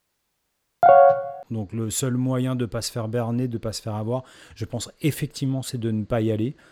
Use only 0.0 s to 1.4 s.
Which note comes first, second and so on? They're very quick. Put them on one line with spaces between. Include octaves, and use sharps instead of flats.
F5 F#5 C#5